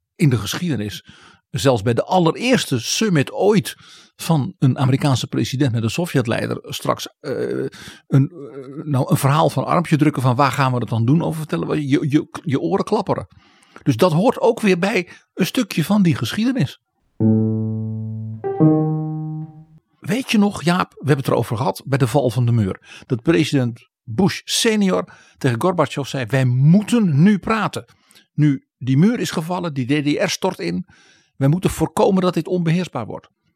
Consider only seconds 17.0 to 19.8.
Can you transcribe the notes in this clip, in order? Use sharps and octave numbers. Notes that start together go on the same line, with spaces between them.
A2
G4
D#3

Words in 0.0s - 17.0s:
in de geschiedenis, zelfs bij de allereerste summit ooit van een Amerikaanse president met een Sovjetleider straks uh, een, uh, nou, een verhaal van armpje drukken van waar gaan we het dan doen over vertellen. Je, je, je oren klapperen. Dus dat hoort ook weer bij een stukje van die geschiedenis.